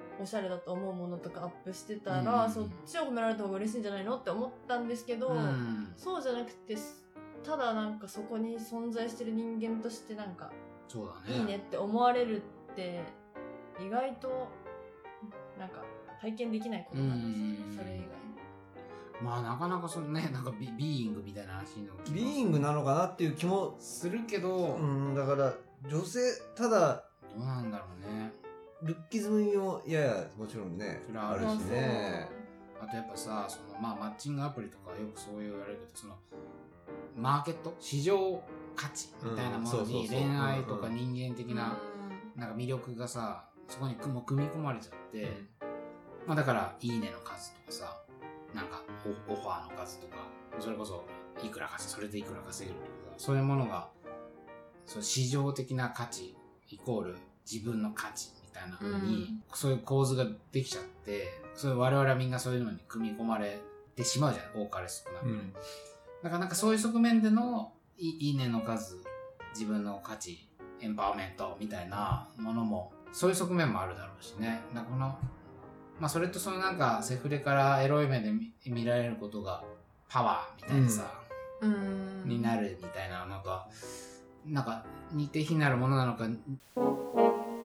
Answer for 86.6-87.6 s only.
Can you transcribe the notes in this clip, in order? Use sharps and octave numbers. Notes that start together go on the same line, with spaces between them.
F2 C#3 G#3 B3
A#2 G#3 A#3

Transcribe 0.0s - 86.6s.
う、おしゃれだと思うものとかアップしてたら、うん。そっちを褒められた方が嬉しいんじゃないのって思ったんですけど、うん。そうじゃなくて、ただなんかそこに存在してる人間としてなんか、そうだね。いいねって思われるって、意外と、なんか、体験できないことなんですよねうんそれ以外。に。まあなかなかそのねなんかビビーイングみたいな話のビーイングなのかなっていう気も、するけど、うん、だから、女性、ただ、どうなんだろうね。ルッキズムにもややもちろんねそれはあるしあるしね。あとやっぱさそのまあマッチングアプリとかよくそう言われるけどそのマーケット市場価値みたいなものに恋愛とかうん人間的ななんか魅力がさそこにもう組み込まれちゃって、まあだから、いいねの数とかさ、なんかオ、オファーの数とか、それこそ、いくら稼それでいくら稼げるとかさ、そういうものが、そう市場的な価値、イコール自分の価値みたいな風に、そういう構図ができちゃって、そういう我々はみんなそういうのに組み込まれてしまうじゃん、多かれ少なく。うん。だからなんかそういう側面でのいいいねの数、自分の価値、エンパワーメントみたいなものも、そういう側面もあるだろうしね。だからこの、まあそれとそのなんかセフレからエロい目で見見られることがパワーみたいなさ、うん。になるみたいなのが、なんか似て非なるものなのか、